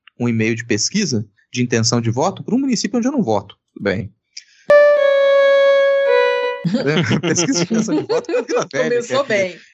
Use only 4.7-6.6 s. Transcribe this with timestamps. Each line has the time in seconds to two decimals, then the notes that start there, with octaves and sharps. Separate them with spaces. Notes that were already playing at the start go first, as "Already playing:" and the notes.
Already playing: D5
4.99 C#5
6.07 B4